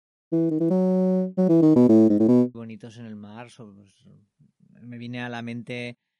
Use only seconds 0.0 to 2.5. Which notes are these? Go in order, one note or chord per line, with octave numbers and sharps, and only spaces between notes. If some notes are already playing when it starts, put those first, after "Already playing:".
E3
D#3
E3
F#3
F#3
E3
D#3
B2
A2
G#2
A2
B2